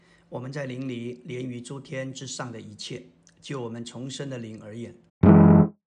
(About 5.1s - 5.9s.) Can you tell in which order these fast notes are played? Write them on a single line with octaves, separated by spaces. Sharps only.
F#2 G#3 E3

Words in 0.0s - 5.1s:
我们在灵里连于诸天之上的一切；就我们重生的灵而言，